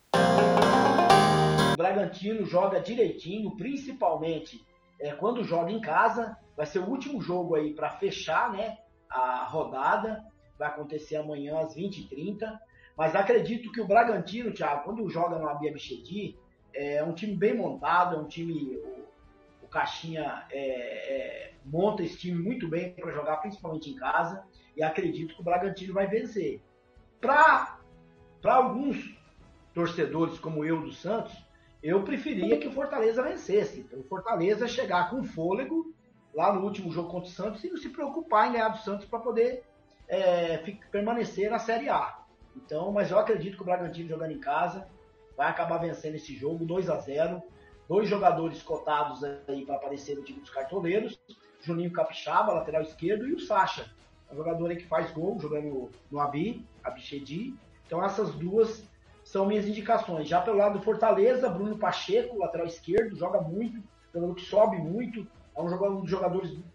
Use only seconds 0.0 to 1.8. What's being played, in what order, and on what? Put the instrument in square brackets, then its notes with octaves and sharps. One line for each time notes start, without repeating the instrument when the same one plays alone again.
[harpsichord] C2 A#2 F3 [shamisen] G3
[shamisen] G#3
G#3
[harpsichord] C2 A#2 G3 [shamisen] A#3
[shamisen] C4
C#4
F4
[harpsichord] D#2 D#3 G#3 D#4 [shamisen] G4
[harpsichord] A#2 G3 C#4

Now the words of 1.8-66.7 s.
Bragantino joga direitinho, principalmente é, quando joga em casa. Vai ser o último jogo aí para fechar né, a rodada. Vai acontecer amanhã às 20h30. Mas acredito que o Bragantino, Thiago, quando joga no Abia Bichedi, é um time bem montado, é um time. O, o Caixinha é, é, monta esse time muito bem para jogar, principalmente em casa. E acredito que o Bragantino vai vencer. Para alguns torcedores como eu do Santos, eu preferia que o Fortaleza vencesse. Então, o Fortaleza chegar com fôlego lá no último jogo contra o Santos e não se preocupar em ganhar do Santos para poder é, permanecer na Série A. Então, mas eu acredito que o Bragantino jogando em casa vai acabar vencendo esse jogo 2 a 0 dois jogadores cotados aí para aparecer no time dos cartoleiros, Juninho Capixaba, lateral esquerdo, e o Sacha, um jogador que faz gol, jogando no Abi, Abichedi. Então essas duas são minhas indicações. Já pelo lado do Fortaleza, Bruno Pacheco, lateral esquerdo, joga muito, jogador que sobe muito, é um jogador, um dos jogadores,